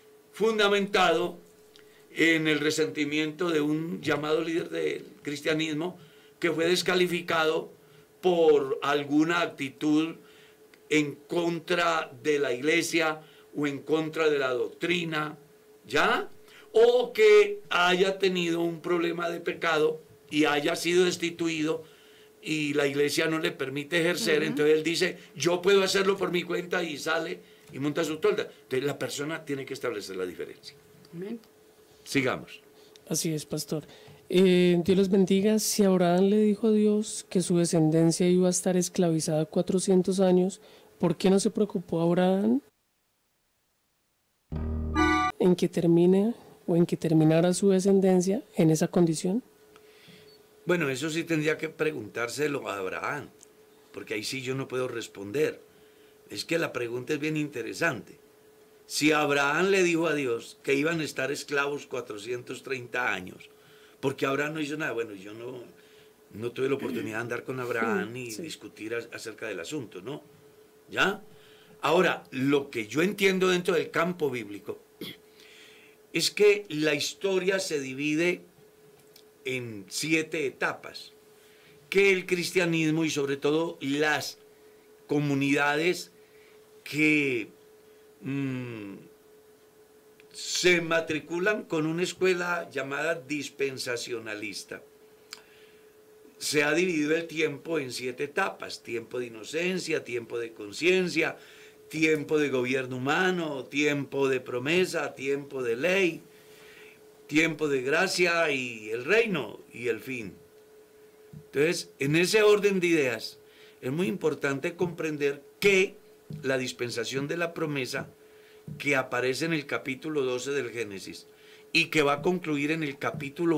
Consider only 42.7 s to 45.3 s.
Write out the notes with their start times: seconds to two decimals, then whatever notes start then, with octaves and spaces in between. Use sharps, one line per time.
44.52 D#1 D#2
44.96 D#4 F4 F#5 D6 B6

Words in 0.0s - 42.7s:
fundamentado en el resentimiento de un llamado líder del cristianismo que fue descalificado por alguna actitud en contra de la iglesia o en contra de la doctrina, ¿ya? O que haya tenido un problema de pecado y haya sido destituido y la iglesia no le permite ejercer, entonces él dice, yo puedo hacerlo por mi cuenta y sale y monta su tolda. Entonces la persona tiene que establecer la diferencia. Amén. Sigamos. Así es, pastor. Eh, Dios los bendiga. Si Abraham le dijo a Dios que su descendencia iba a estar esclavizada 400 años, ¿por qué no se preocupó Abraham